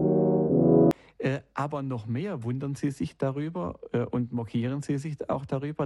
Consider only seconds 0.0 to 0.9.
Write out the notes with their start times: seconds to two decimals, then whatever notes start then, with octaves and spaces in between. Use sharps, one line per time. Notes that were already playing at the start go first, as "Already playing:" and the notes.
Already playing: D#2 D#3 F#3
0.48 E2 C#3 F#3 B3 E4